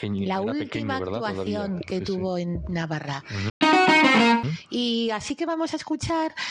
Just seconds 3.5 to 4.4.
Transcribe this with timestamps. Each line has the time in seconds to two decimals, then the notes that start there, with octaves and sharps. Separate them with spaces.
3.62 D#4
3.73 F#4
3.88 D#4
4.04 C4
4.14 A3
4.19 A#3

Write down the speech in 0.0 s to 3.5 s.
la última actuación que tuvo en Navarra.